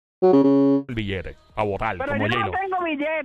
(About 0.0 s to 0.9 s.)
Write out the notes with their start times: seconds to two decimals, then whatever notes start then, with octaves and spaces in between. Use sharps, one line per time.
0.22 F#3
0.33 C#3
0.44 C#3